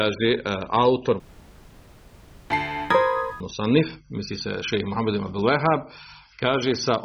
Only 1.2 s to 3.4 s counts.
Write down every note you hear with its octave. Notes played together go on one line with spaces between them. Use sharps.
D2 A5 C7
A#4 C5 B5 D#6 G#6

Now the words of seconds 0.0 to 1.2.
kaže uh, autor